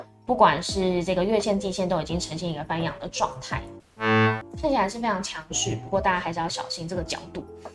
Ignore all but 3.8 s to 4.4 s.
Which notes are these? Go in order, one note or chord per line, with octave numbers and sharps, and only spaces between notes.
A2 A3